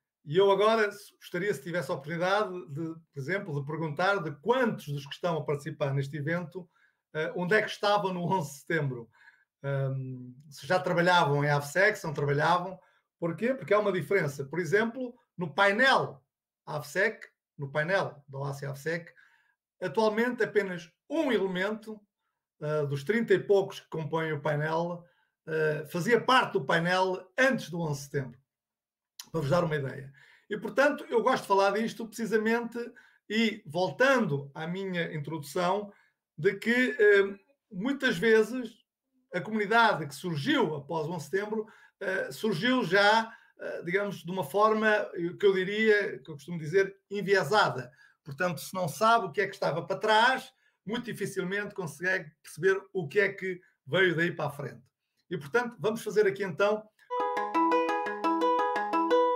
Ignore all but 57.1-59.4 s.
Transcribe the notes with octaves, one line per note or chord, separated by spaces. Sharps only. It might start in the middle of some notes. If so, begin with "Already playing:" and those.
Already playing: B4
G#4
G#3
E4
B4
G#4
G#3
E4
B4
G#4
G#3
E4
B4